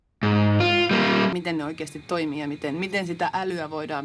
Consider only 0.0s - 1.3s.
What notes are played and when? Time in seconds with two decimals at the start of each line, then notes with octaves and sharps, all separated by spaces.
0.23 G#2
0.60 F4
0.91 G3 A#3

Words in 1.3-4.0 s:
miten ne oikeasti toimii ja miten, miten sitä älyä voidaan